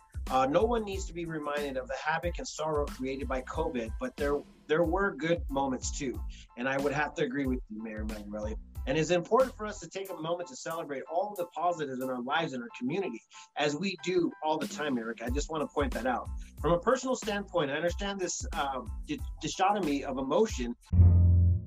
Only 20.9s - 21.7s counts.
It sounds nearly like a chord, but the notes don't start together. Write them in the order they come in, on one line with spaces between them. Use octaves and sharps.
F2 A2 F3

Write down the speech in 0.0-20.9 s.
Uh, no one needs to be reminded of the havoc and sorrow created by COVID, but there there were good moments too. And I would have to agree with you, Mayor Manueli. And it's important for us to take a moment to celebrate all the positives in our lives and our community, as we do all the time, Eric. I just want to point that out. From a personal standpoint, I understand this um, dichotomy of emotion,